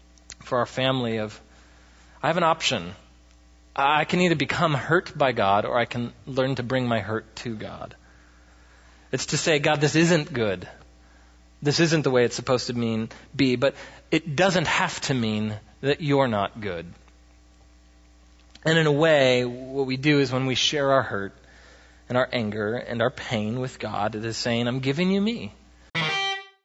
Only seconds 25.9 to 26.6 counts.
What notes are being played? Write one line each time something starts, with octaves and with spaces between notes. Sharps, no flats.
E3
D#3
G4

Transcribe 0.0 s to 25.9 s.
for our family, of I have an option. I can either become hurt by God or I can learn to bring my hurt to God. It's to say, God, this isn't good. This isn't the way it's supposed to mean be, but it doesn't have to mean that you're not good. And in a way, what we do is when we share our hurt and our anger and our pain with God, it is saying, I'm giving you me.